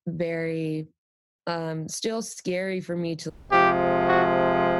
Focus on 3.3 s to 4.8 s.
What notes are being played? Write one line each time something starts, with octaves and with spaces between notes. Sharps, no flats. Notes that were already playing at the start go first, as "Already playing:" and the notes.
C3 F3 G#3 G4
F#4